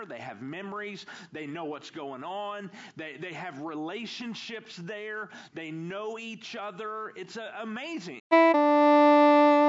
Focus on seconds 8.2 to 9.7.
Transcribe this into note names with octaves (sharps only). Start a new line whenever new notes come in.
E4
D4